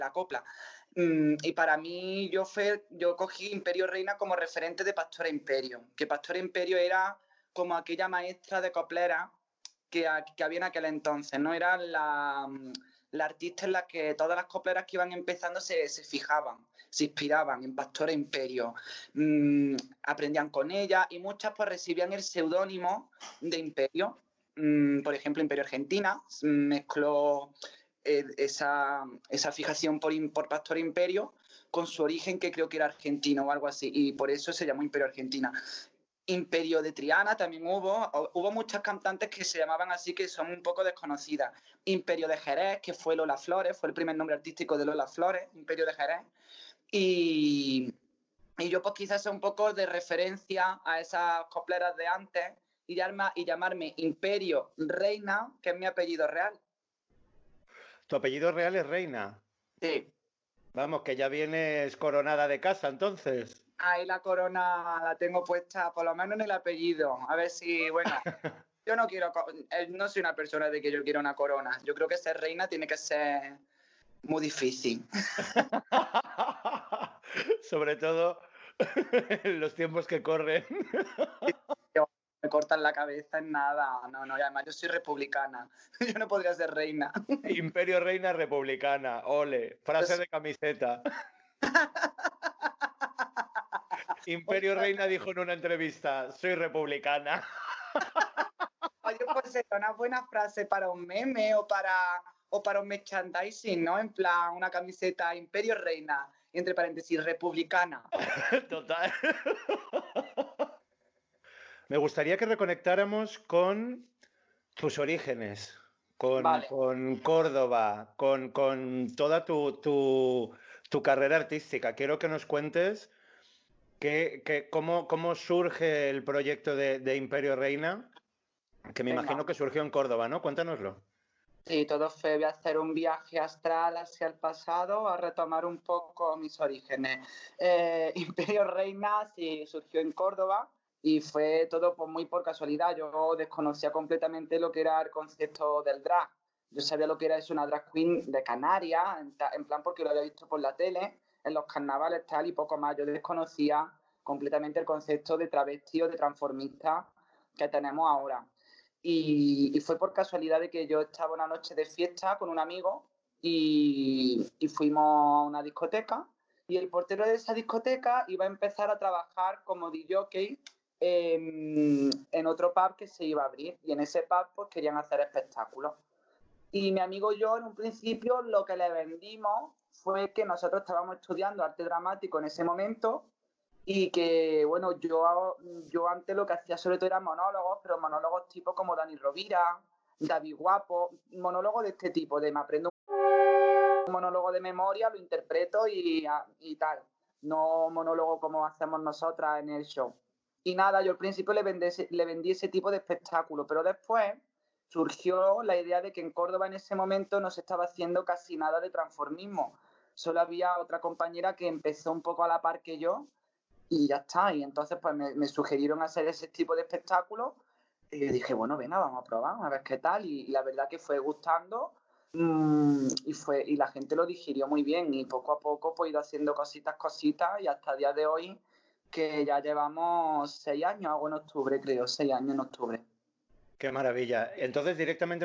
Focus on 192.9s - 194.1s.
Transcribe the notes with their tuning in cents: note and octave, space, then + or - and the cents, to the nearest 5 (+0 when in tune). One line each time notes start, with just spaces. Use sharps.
G4 +0 C#5 +0 G5 +30